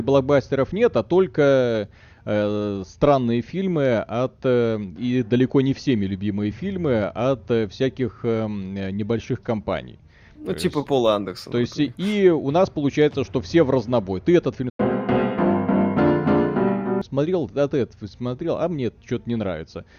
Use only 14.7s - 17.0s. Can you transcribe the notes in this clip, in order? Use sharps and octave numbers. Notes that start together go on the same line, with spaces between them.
C2 B2 G#3 C4
C2 B2 G#3 C4
G#1 G2 F3
G#1 G2 F3
F2 D3 G#3 D4 F4
F2 D3 G#3 D4 F4
B1 B2 G3
B2 G3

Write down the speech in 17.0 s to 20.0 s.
смотрел, а ты этот смотрел, а мне что-то не нравится.